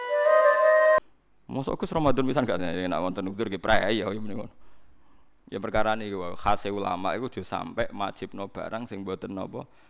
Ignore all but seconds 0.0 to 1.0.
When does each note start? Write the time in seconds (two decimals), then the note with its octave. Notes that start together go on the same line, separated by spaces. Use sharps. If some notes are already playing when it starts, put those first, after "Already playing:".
Already playing: B4
0.09 D5
0.26 C5 D#5
0.43 D5
0.59 C5 D#5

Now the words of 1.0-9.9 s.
Mosok Gus Ramadan pisan gak nak wonten udzur ki prae ya ngono. Ya perkara ini khas ulama itu juga sampai wajib no barang sing buatan nopo